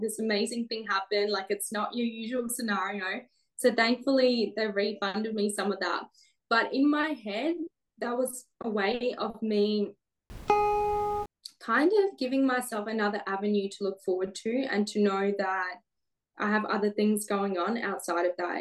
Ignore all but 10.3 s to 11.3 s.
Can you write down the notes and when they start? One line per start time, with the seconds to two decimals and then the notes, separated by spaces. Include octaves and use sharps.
10.50 G#4